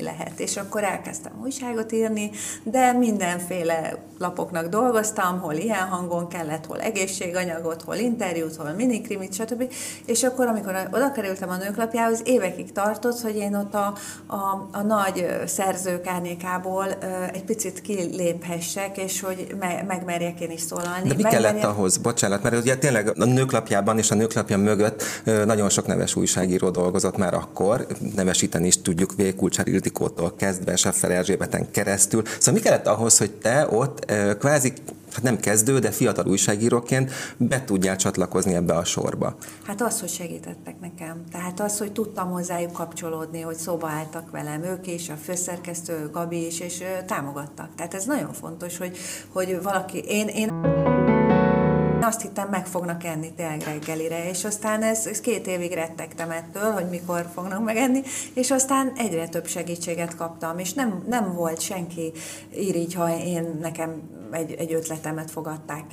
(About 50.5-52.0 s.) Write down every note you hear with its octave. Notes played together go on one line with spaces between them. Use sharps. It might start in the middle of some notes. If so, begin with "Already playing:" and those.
Already playing: E3
D#2 C#4
B3 B4
F#3
A3 A4
D#2 F#3 F#4
D#2